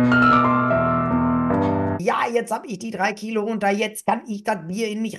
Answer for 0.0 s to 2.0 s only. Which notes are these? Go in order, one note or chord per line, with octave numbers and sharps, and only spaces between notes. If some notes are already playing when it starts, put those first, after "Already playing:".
Already playing: B2
F6
E6
B2 D6
C6
E2 E5
E2
G2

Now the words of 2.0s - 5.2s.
Ja, jetzt habe ich die drei Kilo runter, jetzt kann ich das Bier in mich